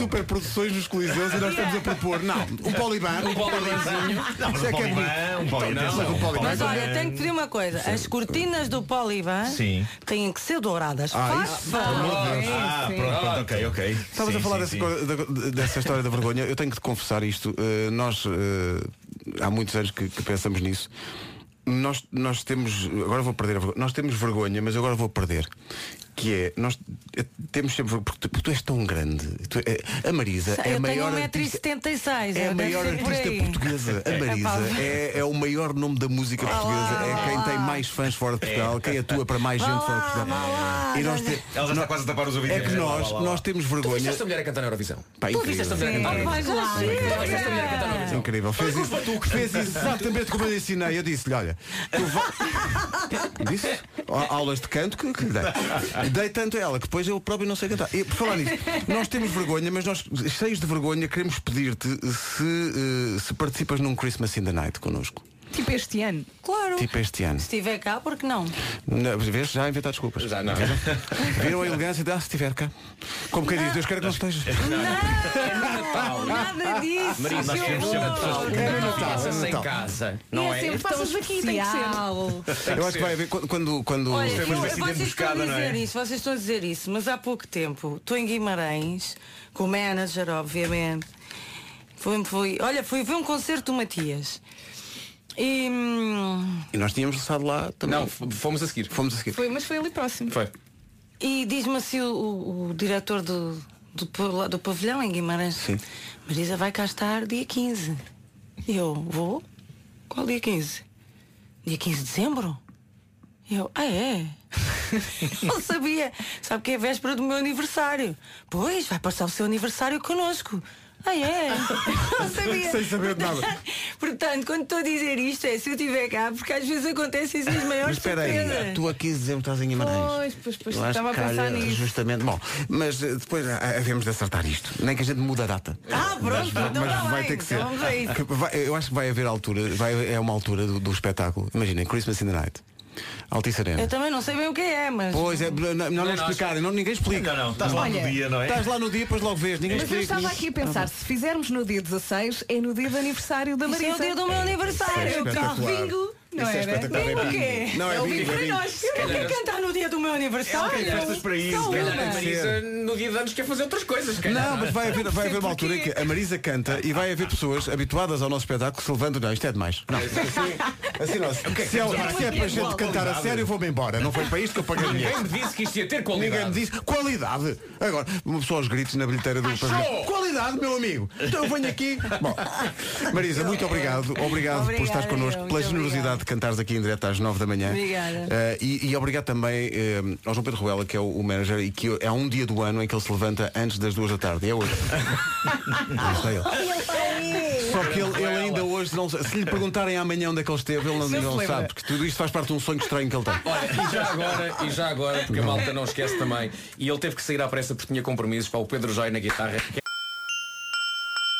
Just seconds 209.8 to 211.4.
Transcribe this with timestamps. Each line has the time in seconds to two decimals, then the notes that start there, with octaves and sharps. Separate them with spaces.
209.86 F6
210.29 F7
210.73 F6
211.17 F6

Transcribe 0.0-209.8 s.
superproduções nos coliseus e nós estamos a propor, não, um polibar. Um polibanzinho. Não, mas Isso é um que é poliban, um poliban, Então, não, um poliban. Mas poliban. olha, tenho que pedir uma coisa. As cortinas do Poliban Sim. têm que ser douradas. Ah, Faz isso- favor. Ah, pronto, pronto, ok, ok. Estavas Sim, a falar sim, dessa, sim. coisa- da- dessa história da vergonha. Eu tenho que te confessar isto. Uh, nós, uh, há muitos anos que, que pensamos nisso. Nós, nós temos, agora vou perder. Nós temos vergonha, mas agora vou perder. Que é, nós eh, temos sempre porque tu, porque tu és tão grande. Tu- eh, a Marisa é a eu tenho maior artista, 1,76m. é a maior artista portuguesa. A Marisa é, é o maior nome da música portuguesa. É quem tem mais fãs fora de Portugal, quem atua para mais gente fora de Portugal. E nós te- Ela já está quase a tapar os ouvidos. é que nós, nós temos vergonha. esta mulher a cantar na Eurovisão? Pá, Tu viste esta mulher a cantar na Eurovisão? lá. Tu viste esta mulher a cantar na Eurovisão? Incrível. Fez, isso, fez exatamente como eu lhe ensinei. Eu disse-lhe, olha, tu vai... disse aulas de canto que, que lhe dei. Dei tanto a ela que depois eu próprio não sei cantar. E por falar nisso, nós temos vergonha, mas nós, cheios de vergonha, queremos pedir-te se, eh, se participas num Christmas in the Night connosco. Tipo este ano. Claro. Tipo este ano. Se estiver cá, porque não? Não, Vês? Já inventar desculpas. Já não. Viram a elegância de ah, se estiver cá. Como quem diz, Deus quer que não esteja. Natal. Nada disso. Marisa, nós queremos ser amor. pessoas que não casa. Não é é? sempre passas aqui, tem que ser. Eu acho que vai haver quando. quando, quando Olha, Foi uma eu- vocês estão a não dizer é? isso, vocês estão a dizer isso, mas há pouco tempo estou em Guimarães, com o manager, obviamente. Fui, fui, olha, fui ver um concerto do Matias. E E nós tínhamos lançado lá também. Não, fomos a seguir. Fomos a seguir. Foi, mas foi ali próximo. Foi. E diz-me assim o, o- o diretor do, do, do pavilhão em Guimarães. Sim. Marisa vai cá estar dia 15. E eu, vou? Qual dia 15? Dia 15 de dezembro? E eu, ah é? Não sabia. Sabe que é véspera do meu aniversário. Pois, vai passar o seu aniversário connosco. Ah é? Não sabia. Sem saber de nada. Portanto, quando estou a dizer isto é se eu estiver cá, porque às vezes acontecem as maiores Mas espera aí, surpresas. tu a 15 de dezembro estás em Guimarães. Pois, pois, pois, Eu acho estava a que pensar calha nisso. Justamente. Bom, mas eh, depois ah, havemos de acertar isto. Nem que a gente muda a data. Ah, pronto, mas, então mas tá vai bem, ter que então ser. vamos a isso. Que vai- eu acho que vai haver altura, vai, é uma altura do, do espetáculo. Imaginem, Christmas in the Night. Altice Arena. Eu também não sei bem o que é, mas. Pois é, não, não, não explicarem, não, ninguém explica. Não, não, estás lá Olha, no dia, não é? Estás lá no dia, depois logo vês, ninguém Mas eu explica. estava aqui a pensar, se fizermos no dia 16, é no dia de aniversário da Isso Marisa. é o dia do meu aniversário. Isso é espetacular. Bingo, não Isso é era? espetacular, é Bingo o bingo. quê? Não, é o bingo, bingo é para bingo. nós. Eu não quero cantar no dia do meu aniversário. Tem festas para isso. Se calhar. A Marisa no dia de anos quer fazer outras coisas. calhar, Não, mas vai haver, vai haver uma altura em que a Marisa canta e vai haver pessoas habituadas ao nosso espetáculo que se levantam. Não, isto é demais. Não. Assim não. Se é, se é para a gente cantar a sério, eu vou-me embora. Não foi para isto que eu paguei dinheiro. Ninguém me disse que isto ia ter qualidade. Ninguém me disse qualidade. Agora, uma pessoa aos gritos na bilheteira do pavilhão. Qualidade, meu amigo. Então eu venho aqui. Bom, Marisa, muito obrigado. Obrigado por estares connosco, pela generosidade. De cantares aqui em direto às 9 da manhã. Obrigada. Eh, e, e obrigado também eh, ao João Pedro Ruela, que é o, o manager, e que é um dia do ano em que ele se levanta antes das duas da tarde. E é hoje. É ele. Só que ele, ele ainda hoje, não, se lhe perguntarem amanhã onde é que ele esteve, ele não, Não sabe, porque tudo isto faz parte de um sonho estranho que ele tem. Olha, e já agora, e já agora, porque a malta não esquece também, e ele teve que sair à pressa porque tinha compromissos para o Pedro Jói na guitarra, que